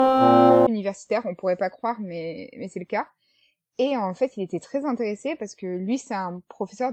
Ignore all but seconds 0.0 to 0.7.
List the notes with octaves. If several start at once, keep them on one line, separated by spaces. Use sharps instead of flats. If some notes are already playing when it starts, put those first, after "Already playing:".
Already playing: C4
A#2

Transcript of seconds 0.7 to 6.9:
universitaire. On pourrait pas croire, mais mais c'est le cas. Et en fait, il était très intéressé parce que lui, c'est un professeur